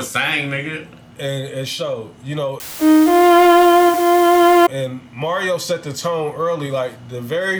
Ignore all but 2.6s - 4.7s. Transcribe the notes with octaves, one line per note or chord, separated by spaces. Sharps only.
D#4
F4
F4